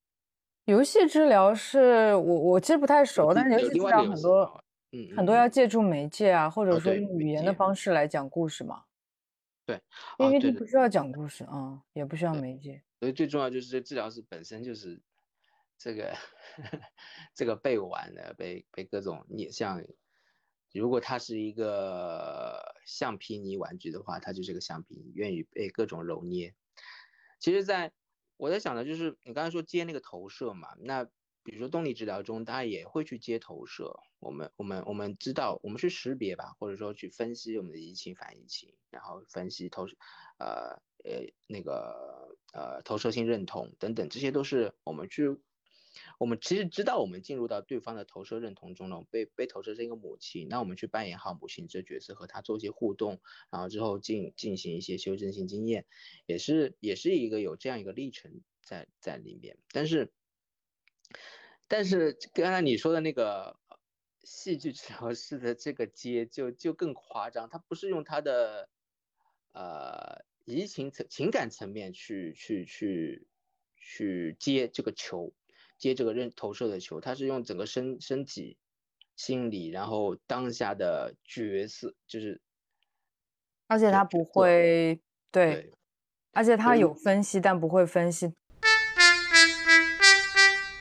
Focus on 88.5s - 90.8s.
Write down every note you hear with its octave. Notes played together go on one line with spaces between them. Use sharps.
A4
F4
E4
E4
G4
G4